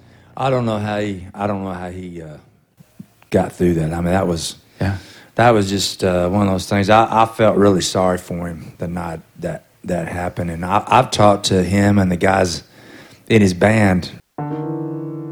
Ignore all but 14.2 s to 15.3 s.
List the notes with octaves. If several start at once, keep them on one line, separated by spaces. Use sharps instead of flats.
D3
D#3
E3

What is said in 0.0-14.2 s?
I don't know how he. I don't know how he uh, got through that. I mean, that was Yeah. that was just uh, one of those things. I, I felt really sorry for him the night that that happened, and I, I've talked to him and the guys in his band.